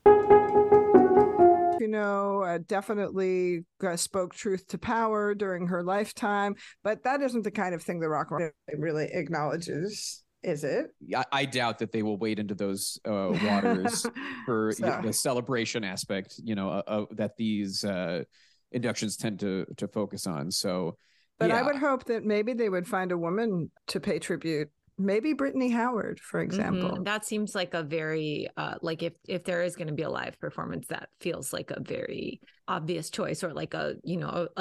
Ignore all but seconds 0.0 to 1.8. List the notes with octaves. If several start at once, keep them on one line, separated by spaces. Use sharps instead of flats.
G#4
G#4
G#4
G#4
F#4
G#4
F4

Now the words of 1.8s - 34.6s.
You know, uh, definitely uh, spoke truth to power during her lifetime, but that isn't the kind of thing the rock really acknowledges is it? I, I, doubt that they will wade into those uh, waters for so. the celebration aspect. You know, uh, uh, that these uh, inductions tend to to focus on. So, but yeah. I would hope that maybe they would find a woman to pay tribute. Maybe Brittany Howard, for example. Mm-hmm. That seems like a very uh, like if if there is going to be a live performance, that feels like a very obvious choice or like a you know a,